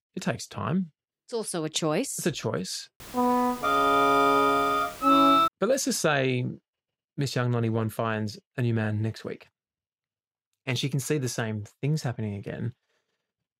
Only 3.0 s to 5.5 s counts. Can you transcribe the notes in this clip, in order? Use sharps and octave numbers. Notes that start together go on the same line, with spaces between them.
B3
C#3 D#5 F5 D6
E3 C#4 E6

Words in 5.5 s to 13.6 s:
But let's just say Miss Young 91 finds a new man next week and she can see the same things happening again.